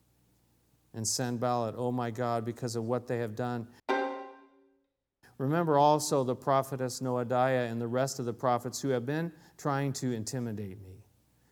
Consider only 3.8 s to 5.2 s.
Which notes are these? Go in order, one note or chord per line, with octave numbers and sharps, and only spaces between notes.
C#4 G4 C5